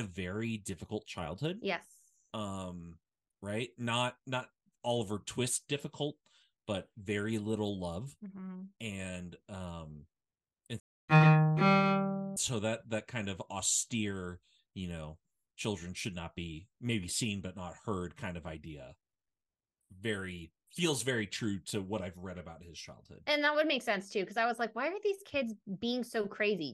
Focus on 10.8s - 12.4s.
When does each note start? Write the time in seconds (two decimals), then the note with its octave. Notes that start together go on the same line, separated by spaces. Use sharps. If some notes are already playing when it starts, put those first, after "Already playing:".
11.10 D#3
11.58 G3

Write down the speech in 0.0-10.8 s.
a very difficult childhood. Yes. Um right? Not not Oliver Twist difficult, but very little love. Mm-hmm. And um and